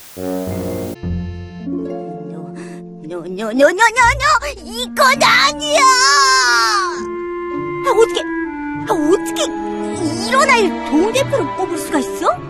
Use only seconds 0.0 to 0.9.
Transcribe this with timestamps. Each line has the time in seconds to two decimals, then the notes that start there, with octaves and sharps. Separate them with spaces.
0.17 F#2
0.47 A#1 F#2 C7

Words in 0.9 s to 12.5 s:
노, 이건 아니야! 아, 어떻게, 아, 어떻게 이런 아이를 동대표로 뽑을 수가 있어?